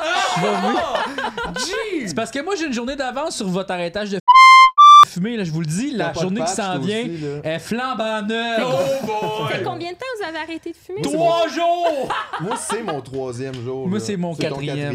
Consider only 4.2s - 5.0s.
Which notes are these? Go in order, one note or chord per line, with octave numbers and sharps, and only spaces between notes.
B5
C6
D6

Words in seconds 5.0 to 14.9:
fumer, là, je vous le dis. La T'as pas de journée qui patch, s'en toi vient aussi, là. est flambant neuve. Oh boy! Ça fait combien de temps vous avez arrêté de fumer? Trois jours! Moi, c'est mon troisième jour. Moi, là. c'est mon ton quatrième.